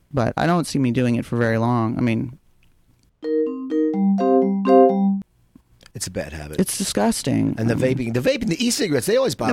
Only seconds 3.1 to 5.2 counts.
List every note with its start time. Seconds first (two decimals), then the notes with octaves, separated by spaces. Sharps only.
3.23 D#4 A#4
3.47 C4
3.70 D#4 A#4
3.94 G3
4.18 C4 G4 C5 F5
4.42 G3
4.65 C4 G4 C5 F5
4.89 G3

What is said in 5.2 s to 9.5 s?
It's a bad habit. it's disgusting. and the mean, vaping, the vaping, the e-cigarettes, they always bother.